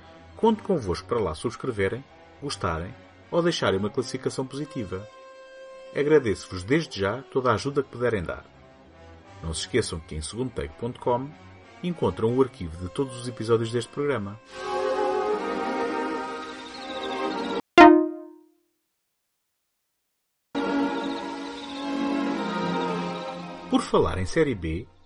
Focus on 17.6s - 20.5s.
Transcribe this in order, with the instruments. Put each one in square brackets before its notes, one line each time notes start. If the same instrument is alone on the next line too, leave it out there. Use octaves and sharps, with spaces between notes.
[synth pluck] D#4 F4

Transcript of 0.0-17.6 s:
conto convosco para lá subscreverem, gostarem ou deixarem uma classificação positiva. Agradeço-vos desde já toda a ajuda que puderem dar. Não se esqueçam que em segundotake.com encontram o arquivo de todos os episódios deste programa.